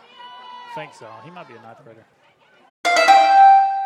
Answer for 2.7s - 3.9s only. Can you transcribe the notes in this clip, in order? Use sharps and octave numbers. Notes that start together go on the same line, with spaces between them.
F5
E5
G5